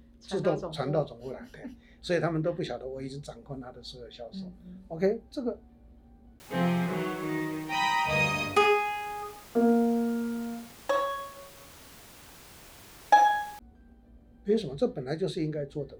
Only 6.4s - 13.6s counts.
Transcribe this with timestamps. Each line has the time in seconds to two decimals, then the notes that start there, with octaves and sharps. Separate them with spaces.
6.50 C3 F3 C4 G#4
6.88 D#3 E3 F#3
7.19 D#3
7.69 G5 A#5 B5 D#6
8.08 D2 G2 A#3 D#5 D#6
8.56 G#4
9.55 A#3
10.89 C#5
13.12 G#5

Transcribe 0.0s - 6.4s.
自动传到总部来。对，所以他们都不晓得我已经掌控他的所有销售。OK，这个。